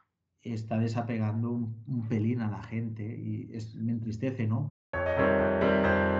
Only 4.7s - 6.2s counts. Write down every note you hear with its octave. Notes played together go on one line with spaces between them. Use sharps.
F2 C#5
D#5
C3 D#3 G3 C4 C#5
F2
C3 D#3 G3 C4
F2 C5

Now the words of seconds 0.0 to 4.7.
está desapegando un, pelín a la gente y es, me entristece, ¿no?